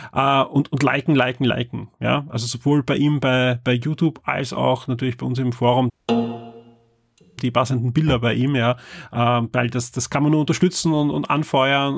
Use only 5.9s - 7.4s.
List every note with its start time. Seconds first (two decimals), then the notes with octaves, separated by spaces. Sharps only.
6.09 A#2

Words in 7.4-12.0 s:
die passenden Bilder bei ihm. Ja, äh, weil das, das kann man nur unterstützen und, und anfeuern.